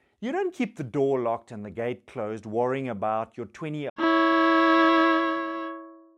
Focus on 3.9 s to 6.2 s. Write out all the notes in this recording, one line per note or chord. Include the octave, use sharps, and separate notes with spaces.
E4 C#5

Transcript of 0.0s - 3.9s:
you don't keep the door locked and the gate closed, worrying about your 20 year